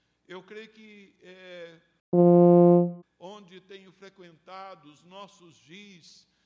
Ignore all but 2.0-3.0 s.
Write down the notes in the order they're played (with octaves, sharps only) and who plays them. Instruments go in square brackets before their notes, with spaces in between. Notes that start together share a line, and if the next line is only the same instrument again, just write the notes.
[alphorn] F3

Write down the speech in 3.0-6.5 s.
onde tenho frequentado os nossos dias